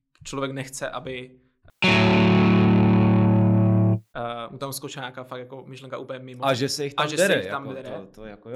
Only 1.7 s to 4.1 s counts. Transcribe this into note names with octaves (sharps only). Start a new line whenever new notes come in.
A2 F#3